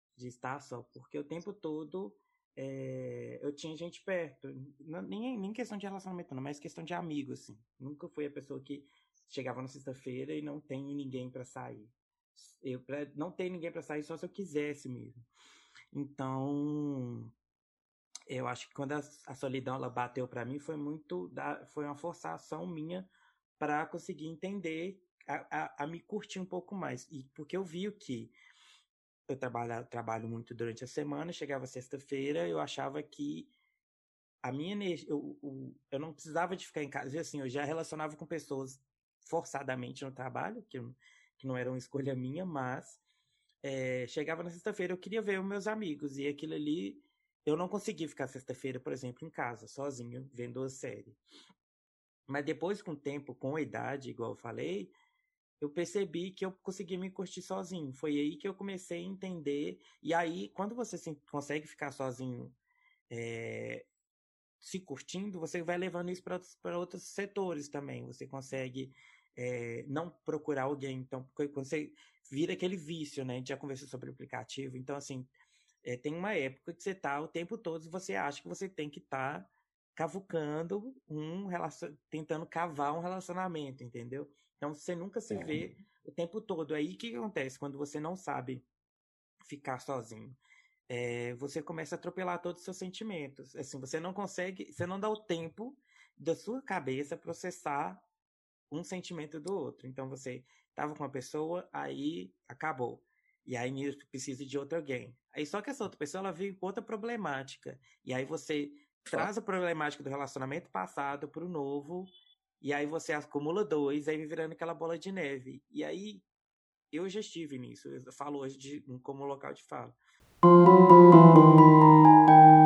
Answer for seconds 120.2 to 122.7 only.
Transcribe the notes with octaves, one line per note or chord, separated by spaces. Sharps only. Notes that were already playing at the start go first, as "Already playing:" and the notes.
F3 C6
F#3 B5
F3 B5
E3 C6
D#3 C6
B5
A#5
G#5
D#3 G5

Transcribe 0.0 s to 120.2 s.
De estar só. Porque o tempo todo é, eu tinha gente perto. Não, nem, nem questão de relacionamento, não, mas questão de amigo, assim. Nunca fui a pessoa que chegava na sexta-feira e não tem ninguém para sair. Eu pra, não tem ninguém para sair só se eu quisesse mesmo. Então, eu acho que quando a, a solidão ela bateu para mim foi muito da, foi uma forçação minha para conseguir entender, a, a, a, me curtir um pouco mais. E porque eu vi que eu trabalho, trabalho muito durante a semana, chegava sexta-feira, eu achava que a minha energia, eu, eu, eu não precisava de ficar em casa, assim, eu já relacionava com pessoas forçadamente no trabalho, que, que não era uma escolha minha, mas é, chegava na sexta-feira, eu queria ver os meus amigos, e aquilo ali, eu não conseguia ficar sexta-feira, por exemplo, em casa, sozinho, vendo a série. Mas depois, com o tempo, com a idade, igual eu falei, eu percebi que eu conseguia me curtir sozinho. Foi aí que eu comecei a entender. E aí, quando você consegue ficar sozinho é, se curtindo, você vai levando isso para outros, outros setores também. Você consegue é, não procurar alguém. Então, quando você vira aquele vício, né? A gente já conversou sobre o aplicativo. Então, assim, é, tem uma época que você está o tempo todo e você acha que você tem que estar. Tá cavucando um relacion... tentando cavar um relacionamento, entendeu? Então você nunca se vê o tempo todo. Aí o que acontece quando você não sabe ficar sozinho? É, você começa a atropelar todos os seus sentimentos. Assim, você não consegue, você não dá o tempo da sua cabeça processar um sentimento do outro. Então você estava com uma pessoa, aí acabou. E aí precisa de outro alguém. Aí só que essa outra pessoa ela veio com outra problemática. E aí você traz a problemática do relacionamento passado para o novo, e aí você acumula dois, aí virando aquela bola de neve. E aí eu já estive nisso, eu falo hoje de, como local de fala.